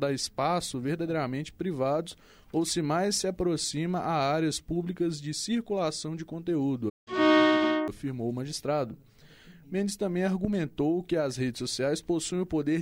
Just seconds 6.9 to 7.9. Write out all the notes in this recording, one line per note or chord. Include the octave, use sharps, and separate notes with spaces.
D#4 F#4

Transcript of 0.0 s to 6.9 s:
dar espaço verdadeiramente privados ou se mais se aproxima a áreas públicas de circulação de conteúdo,